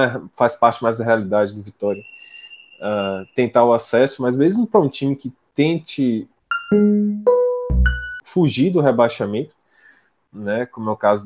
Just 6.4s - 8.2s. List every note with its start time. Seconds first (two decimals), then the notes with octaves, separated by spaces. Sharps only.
6.51 F6
6.72 G#3
7.27 B4
7.70 B1
7.86 F#6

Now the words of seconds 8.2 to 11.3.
fugir do rebaixamento, né, como é o caso